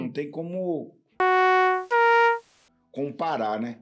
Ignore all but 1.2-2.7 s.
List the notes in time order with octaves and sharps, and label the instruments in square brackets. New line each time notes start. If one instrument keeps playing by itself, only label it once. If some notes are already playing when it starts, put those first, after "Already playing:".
Already playing: [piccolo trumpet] F#4
A#4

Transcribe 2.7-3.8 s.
comparar, né?